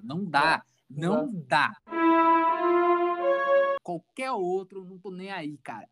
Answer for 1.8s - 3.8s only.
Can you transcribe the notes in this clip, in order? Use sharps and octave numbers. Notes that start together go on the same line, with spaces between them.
E4
F4
C#5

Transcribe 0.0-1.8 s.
Não dá. Não Não dá.